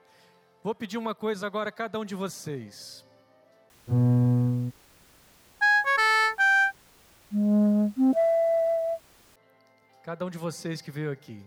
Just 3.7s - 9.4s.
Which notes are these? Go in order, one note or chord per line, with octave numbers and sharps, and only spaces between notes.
B2
G#5
C#5
A4
G5
G#3
C4
E5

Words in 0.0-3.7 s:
Vou pedir uma coisa agora a cada um de vocês.